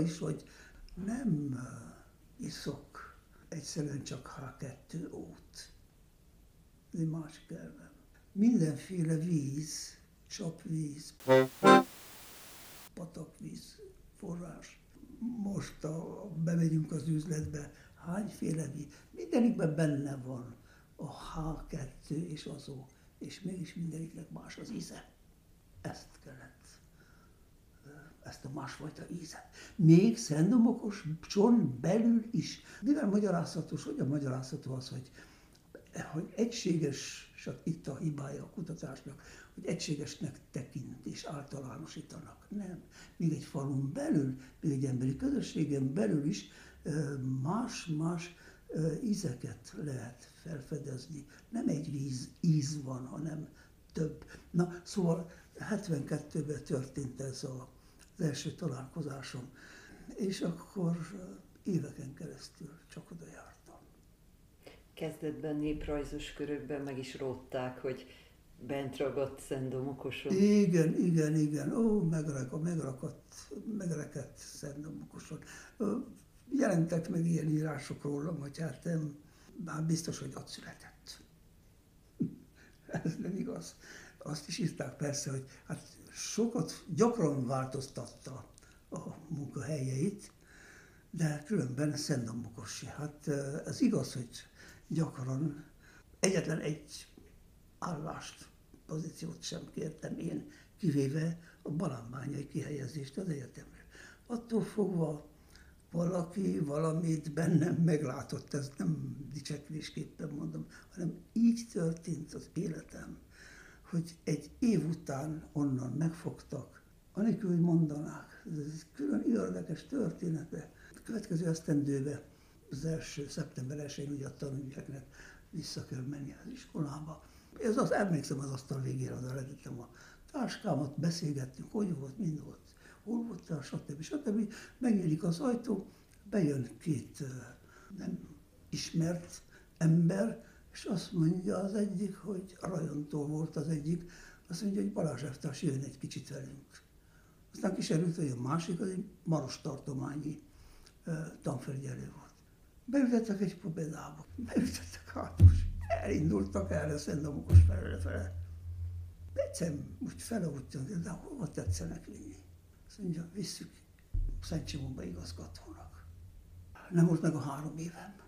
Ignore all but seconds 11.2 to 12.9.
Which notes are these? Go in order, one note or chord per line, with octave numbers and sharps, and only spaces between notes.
C3
D#3 G3 C4 F4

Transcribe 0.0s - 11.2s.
is, hogy nem iszok egyszerűen csak H2-ót. Ez egy másik elvem. Mindenféle víz, csapvíz,